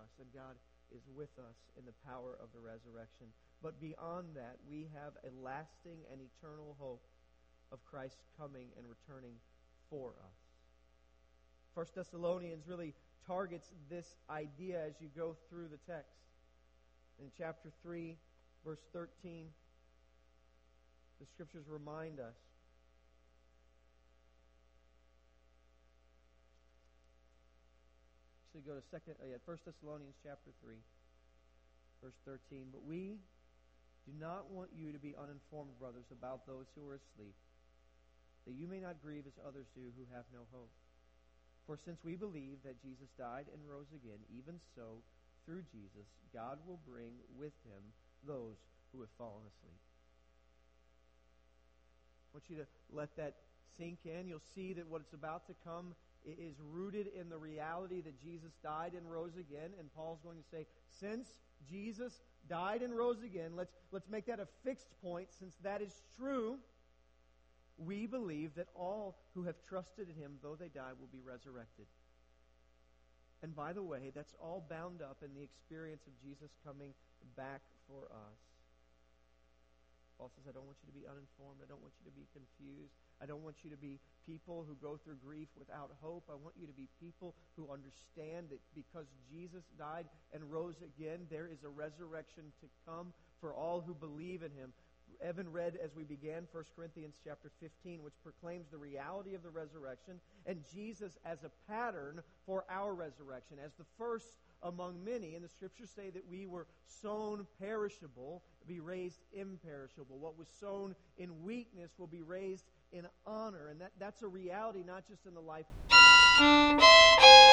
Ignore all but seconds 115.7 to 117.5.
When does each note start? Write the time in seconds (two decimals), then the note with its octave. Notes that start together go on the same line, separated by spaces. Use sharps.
115.91 B5 F6
116.40 D4
116.80 E5 C6
117.19 C5 G#5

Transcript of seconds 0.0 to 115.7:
us and God is with us in the power of the resurrection. But beyond that, we have a lasting and eternal hope of Christ coming and returning for us. First Thessalonians really targets this idea as you go through the text. In chapter 3, verse 13, the scriptures remind us actually go to second, uh, yeah, First Thessalonians chapter three, verse thirteen. But we do not want you to be uninformed, brothers, about those who are asleep, that you may not grieve as others do who have no hope. For since we believe that Jesus died and rose again, even so, through Jesus, God will bring with him those who have fallen asleep. I want you to let that sink in. You'll see that what it's about to come is rooted in the reality that Jesus died and rose again. And Paul's going to say, since Jesus died and rose again, let's, let's make that a fixed point. Since that is true, we believe that all who have trusted in him, though they die, will be resurrected. And by the way, that's all bound up in the experience of Jesus coming back for us. Paul says, I don't want you to be uninformed. I don't want you to be confused. I don't want you to be people who go through grief without hope. I want you to be people who understand that because Jesus died and rose again, there is a resurrection to come for all who believe in him. Evan read as we began 1 Corinthians chapter 15, which proclaims the reality of the resurrection and Jesus as a pattern for our resurrection, as the first among many. And the scriptures say that we were sown perishable, be raised imperishable. What was sown in weakness will be raised in honor. And that, that's a reality not just in the life